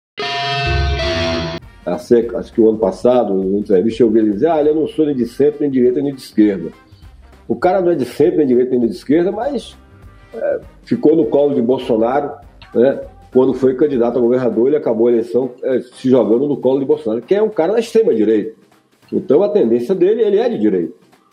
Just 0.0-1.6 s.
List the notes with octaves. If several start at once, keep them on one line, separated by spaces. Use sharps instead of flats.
G#4 F5
C#2 F#2 F4
E2 F4 E5